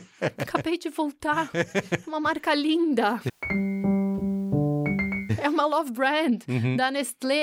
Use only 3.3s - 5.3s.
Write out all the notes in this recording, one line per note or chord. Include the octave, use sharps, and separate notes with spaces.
C#7
G3 C7
G3
G3
D3
G3 C#7
C7
C#7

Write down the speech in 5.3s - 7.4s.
É uma love brand Uhum. da Nestlé.